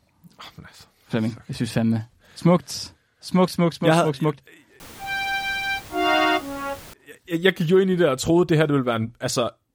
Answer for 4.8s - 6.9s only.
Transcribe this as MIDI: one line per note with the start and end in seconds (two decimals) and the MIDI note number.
5.00 5.78 79
5.92 6.36 63
5.92 6.36 66
5.92 6.36 77
6.39 6.72 61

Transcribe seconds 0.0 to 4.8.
Oh, men altså. Flemming, jeg synes fandme. Smukt. Smukt, smukt, smukt, Jeg havde- smukt, smukt.